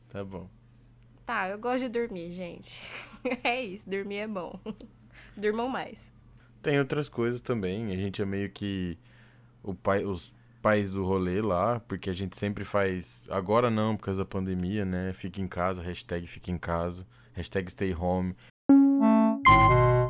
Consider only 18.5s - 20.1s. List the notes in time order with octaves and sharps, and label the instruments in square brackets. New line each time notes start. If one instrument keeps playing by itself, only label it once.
[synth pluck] C#4
[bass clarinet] A3
[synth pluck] G#1 C6 C7 [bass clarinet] A2
[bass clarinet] B2